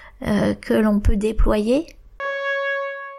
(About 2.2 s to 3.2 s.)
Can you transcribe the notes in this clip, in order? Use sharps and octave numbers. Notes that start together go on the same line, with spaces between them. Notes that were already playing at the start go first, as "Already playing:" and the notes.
Already playing: C#5